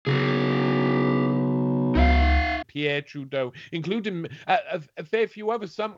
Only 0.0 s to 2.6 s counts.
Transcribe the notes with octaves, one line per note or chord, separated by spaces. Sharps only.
B1 C#3 F#4 G#4
C#2 D#4 E5 F5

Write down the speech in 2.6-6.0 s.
Pierre Trudeau, including a, a, a, fair few others. Some